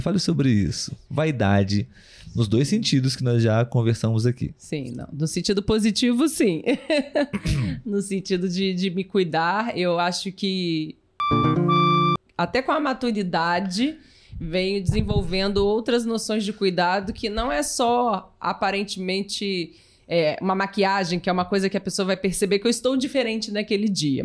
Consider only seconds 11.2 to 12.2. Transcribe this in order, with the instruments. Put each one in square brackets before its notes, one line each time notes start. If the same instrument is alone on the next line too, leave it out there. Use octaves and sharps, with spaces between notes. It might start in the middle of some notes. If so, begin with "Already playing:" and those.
Already playing: [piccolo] D6
[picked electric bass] A#2 D3
B2 D#3
D3 F3
[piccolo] D6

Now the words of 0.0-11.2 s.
Fale sobre isso. Vaidade, nos dois sentidos que nós já conversamos aqui. Sim, não. No sentido positivo, sim. no sentido de, de me cuidar, eu acho que